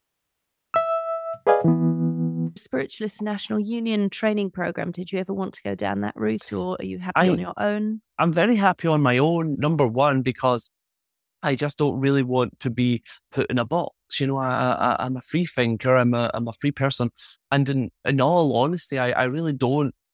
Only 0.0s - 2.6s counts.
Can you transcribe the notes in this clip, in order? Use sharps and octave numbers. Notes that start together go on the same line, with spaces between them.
E5 E6
G#4 B4 D5 D#5 F5 G#5
E3 B3